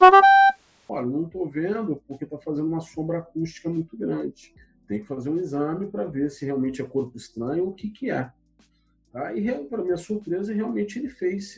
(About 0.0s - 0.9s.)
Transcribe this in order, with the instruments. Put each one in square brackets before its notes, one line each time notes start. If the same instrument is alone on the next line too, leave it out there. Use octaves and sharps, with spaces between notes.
[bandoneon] F#4
G4
G5